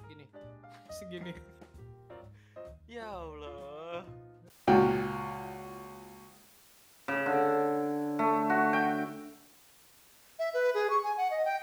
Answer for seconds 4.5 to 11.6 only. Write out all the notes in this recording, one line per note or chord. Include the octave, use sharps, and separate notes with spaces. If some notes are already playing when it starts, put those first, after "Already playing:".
C#2 A#2 F#4 G5
C#3
D3
A3
F#4
G5
E5
B4
G#4
C#6
G#5
F#5
D#5
G5